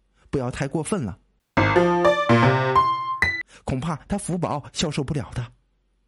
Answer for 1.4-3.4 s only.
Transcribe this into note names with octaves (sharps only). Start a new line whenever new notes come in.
G#1
F3
D5
A#2
C3
C6
B6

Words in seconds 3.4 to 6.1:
恐怕他福宝消受不了的。